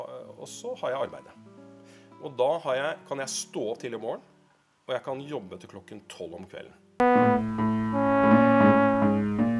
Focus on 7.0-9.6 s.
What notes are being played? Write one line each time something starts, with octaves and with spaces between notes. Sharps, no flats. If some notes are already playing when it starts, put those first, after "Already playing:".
Already playing: B3
A#2
A2
A2
C#4
A2
A#2
G#2
A2
G#2
A#2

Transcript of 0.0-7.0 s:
og så har jeg arbeidet. Og da har jeg, kan jeg stå til i morgen, og jeg kan jobbe til klokken tolv om kvelden.